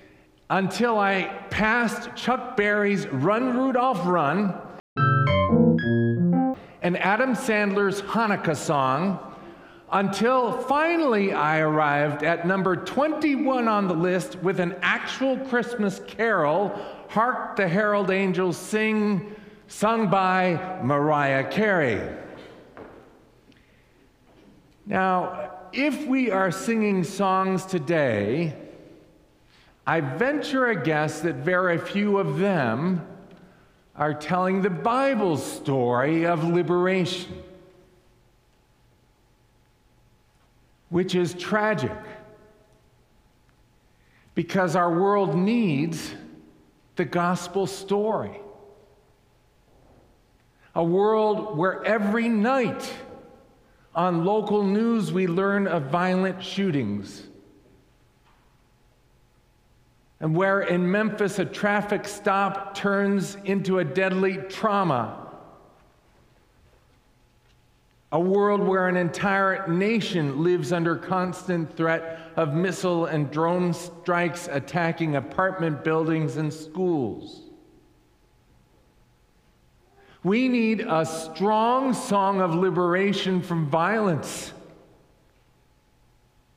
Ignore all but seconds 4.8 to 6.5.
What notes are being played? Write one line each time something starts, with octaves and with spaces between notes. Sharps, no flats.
A#2 C#3 E6 G6
F#2 D5 C6 C#7
G2 E3 A3 A#3
A#2 G#6
F3
C4